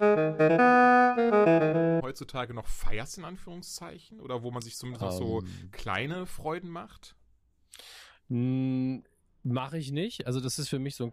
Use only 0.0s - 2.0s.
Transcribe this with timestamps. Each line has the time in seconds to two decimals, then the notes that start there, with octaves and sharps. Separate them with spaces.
0.01 G#3
0.16 D#3
0.39 D#3
0.49 E3
0.58 B3
1.17 A#3
1.31 G#3
1.46 E3
1.60 D#3
1.74 E3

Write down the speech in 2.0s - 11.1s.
heutzutage noch feierst, in Anführungszeichen? Oder wo man sich zumindest um, noch so ähm. kleine Freuden macht? Mache ich nicht. Also das ist für mich so ein